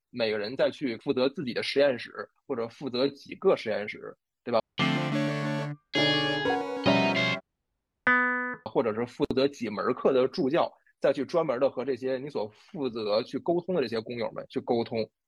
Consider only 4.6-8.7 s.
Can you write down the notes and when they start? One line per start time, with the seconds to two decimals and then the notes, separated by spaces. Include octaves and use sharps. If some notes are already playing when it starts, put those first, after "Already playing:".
4.79 D3 F3 A3 C4 D6 C7 G7
5.11 A3 D4 C#5
5.95 B1 D3 G#4 C#5 D5
6.45 C#4 A#4 B4 F#5
6.86 B2 F3 G3 C#4 D#5 E5 A#5
7.16 C#5 C6
8.07 B3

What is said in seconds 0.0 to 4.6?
每个人再去负责自己的实验室，或者负责几个实验室，对吧？